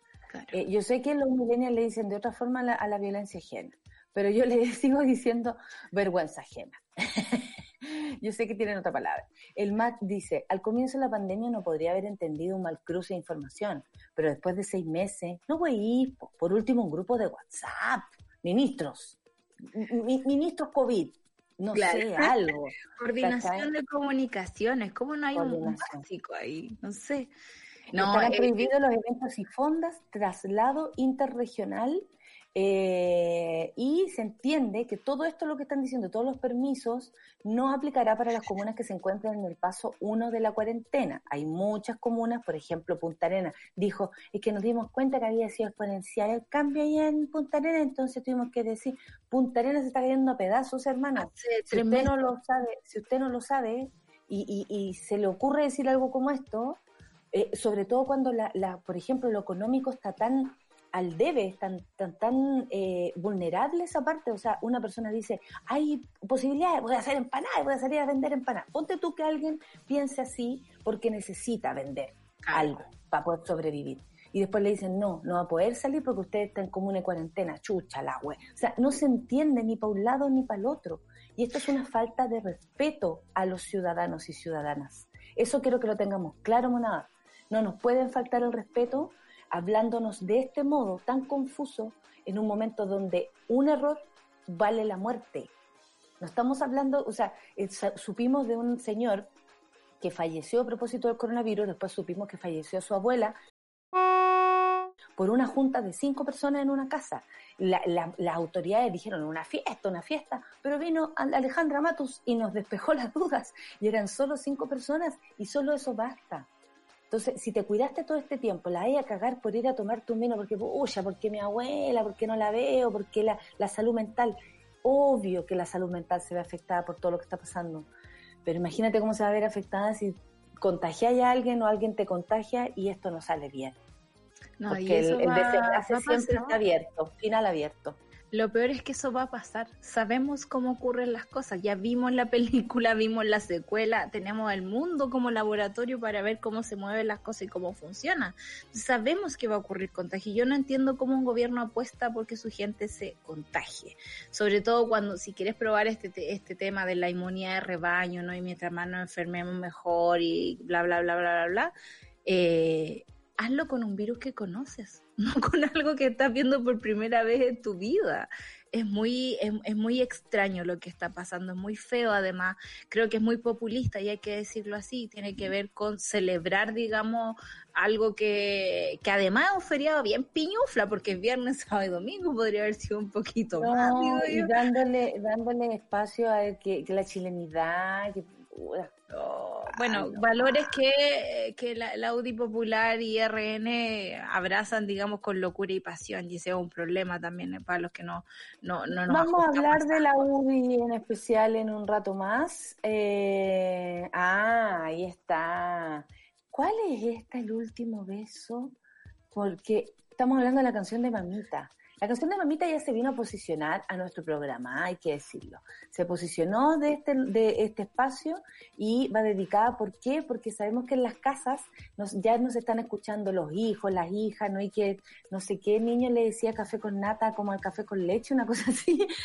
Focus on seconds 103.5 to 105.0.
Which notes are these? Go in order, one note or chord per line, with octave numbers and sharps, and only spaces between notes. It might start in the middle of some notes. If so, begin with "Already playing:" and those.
F#4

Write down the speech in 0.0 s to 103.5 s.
Claro. Eh, yo sé que los millennials le dicen de otra forma a la, a la violencia ajena, pero yo le sigo diciendo vergüenza ajena. yo sé que tienen otra palabra. El MAC dice, al comienzo de la pandemia no podría haber entendido un mal cruce de información, pero después de seis meses, no voy a ir, po. por último un grupo de WhatsApp, ministros, mi- ministros COVID, no Claro. sé, algo. Coordinación ¿cachai? de comunicaciones, ¿cómo no hay un básico ahí? No sé. No, No, Estarán eh, prohibidos los eventos y fondas, traslado interregional, eh, y se entiende que todo esto, lo que están diciendo, todos los permisos, no aplicará para las comunas que se encuentran en el paso 1 de la cuarentena. Hay muchas comunas, por ejemplo, Punta Arena, dijo, es que nos dimos cuenta que había sido exponencial el cambio allá en Punta Arena, entonces tuvimos que decir, Punta Arena se está cayendo a pedazos, hermano. Si usted no lo sabe, si usted no lo sabe y, y- y se le ocurre decir algo como esto, eh, sobre todo cuando, la, la, por ejemplo, lo económico está tan al debe, tan tan, tan eh, vulnerable esa parte. O sea, una persona dice, hay posibilidades, voy a hacer empanadas, voy a salir a vender empanadas. Ponte tú que alguien piense así porque necesita vender algo para poder sobrevivir. Y después le dicen, no, no va a poder salir porque usted está en común de cuarentena, chucha la wea. O sea, no se entiende ni para un lado ni para el otro. Y esto es una falta de respeto a los ciudadanos y ciudadanas. Eso quiero que lo tengamos claro, monada. No nos pueden faltar el respeto hablándonos de este modo tan confuso en un momento donde un error vale la muerte. No estamos hablando, o sea, eh, supimos de un señor que falleció a propósito del coronavirus, después supimos que falleció su abuela